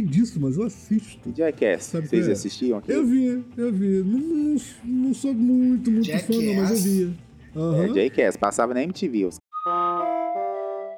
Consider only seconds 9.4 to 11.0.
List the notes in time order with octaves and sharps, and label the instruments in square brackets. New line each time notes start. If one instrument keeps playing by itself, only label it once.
[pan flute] D#6
[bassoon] F3
[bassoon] E4 [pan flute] F5
[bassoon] G3
[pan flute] E5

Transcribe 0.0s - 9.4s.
disso, mas eu assisto. Jackass, Sabe vocês é? assistiam aqui? Eu vi, eu vi. Não, não, não sou muito, muito Jackass. fã, não, mas eu via. Uhum. É, Jackass, passava na MTV. Os